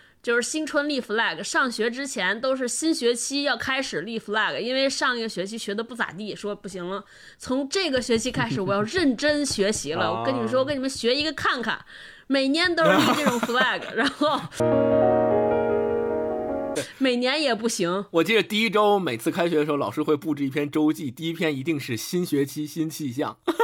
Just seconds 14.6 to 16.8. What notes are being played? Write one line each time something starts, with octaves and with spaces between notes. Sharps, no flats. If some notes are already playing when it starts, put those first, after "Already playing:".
Already playing: A#2 A#3 D#4
C#4
D#4
F#4
D#4
G#4
A#4
G#4
A#4
D#4
F#4
C#4